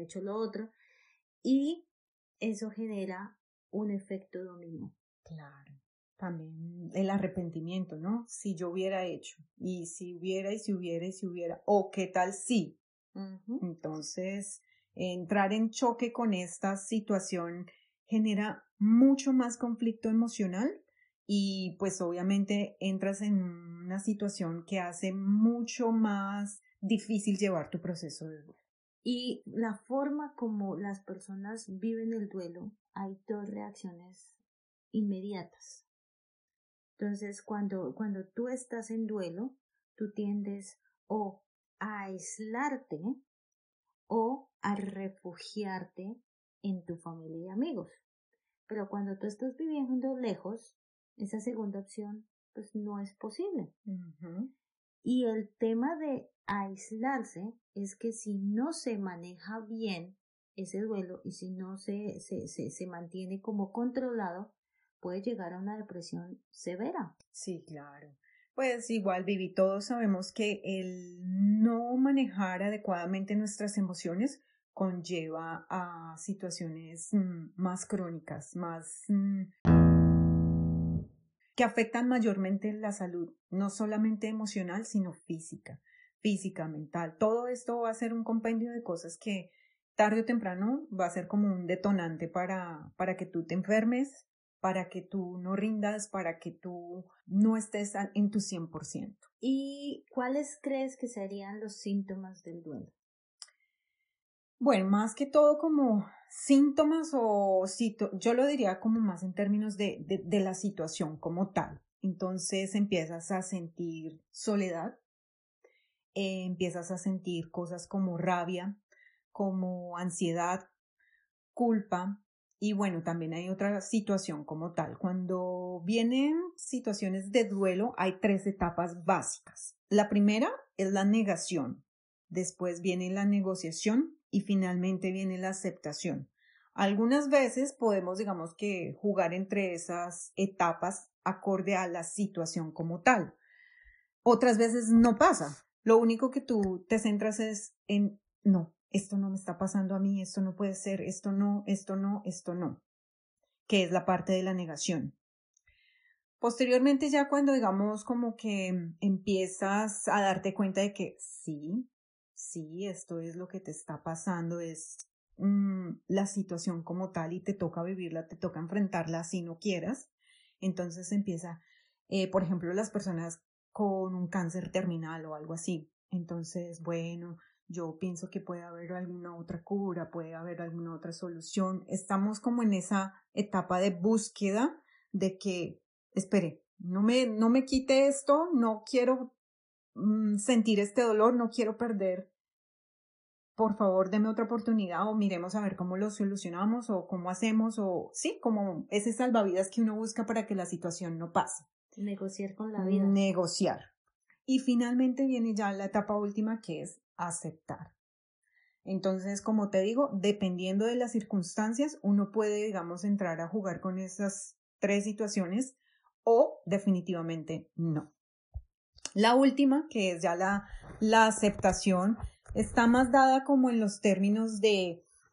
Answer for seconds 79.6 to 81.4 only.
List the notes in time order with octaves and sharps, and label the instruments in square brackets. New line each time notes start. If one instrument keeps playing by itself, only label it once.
[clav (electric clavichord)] A1 E2